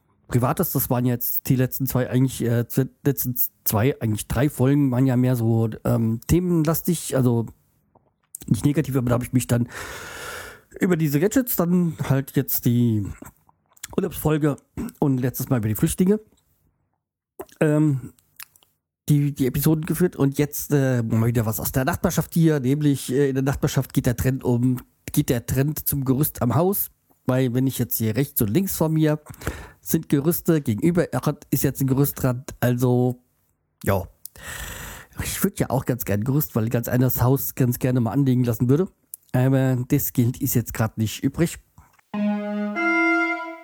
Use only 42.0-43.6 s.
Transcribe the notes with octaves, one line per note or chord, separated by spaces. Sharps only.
G#3
E4 F5